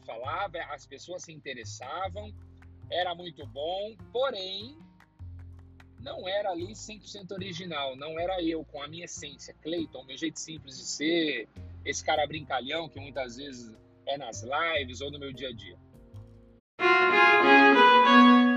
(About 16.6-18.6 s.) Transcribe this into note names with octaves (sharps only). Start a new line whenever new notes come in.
F4 F#4
F4 G#4
C#4 G#4
A#3 B4
B3 C#5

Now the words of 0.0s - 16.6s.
eu falava, as pessoas se interessavam, era muito bom, porém não era ali 100% original, não era eu com a minha essência, Cleiton, meu jeito simples de ser, esse cara brincalhão que muitas vezes é nas lives ou no meu dia a dia.